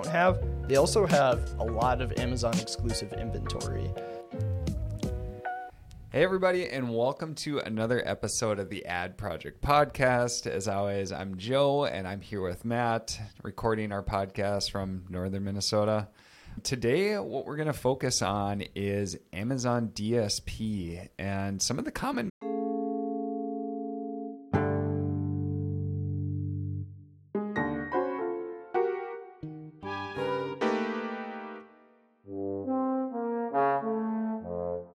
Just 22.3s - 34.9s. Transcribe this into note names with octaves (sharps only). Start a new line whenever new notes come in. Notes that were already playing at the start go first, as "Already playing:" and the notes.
A3 C#4 G#4 A4 F5
G2 D3 A3
G#3
D#2 D3 A#6
C#4 F#4 C5 B5
F4 A4
F#4 G4 A#4
D#3
G2 G3 G4 G#5
G2 C#3 G3 A#4 B4 B5
A3 A#3 D#4 G4 B4
G2
C4
A#3
C#3
A3
F2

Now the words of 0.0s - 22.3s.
have. They also have a lot of Amazon exclusive inventory. Hey, everybody, and welcome to another episode of the Ad Project Podcast. As always, I'm Joe, and I'm here with Matt, recording our podcast from northern Minnesota. Today, what we're going to focus on is Amazon DSP and some of the common